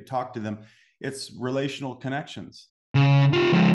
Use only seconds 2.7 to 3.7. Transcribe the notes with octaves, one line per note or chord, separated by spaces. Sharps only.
C#3
F4 G4
F3 G#3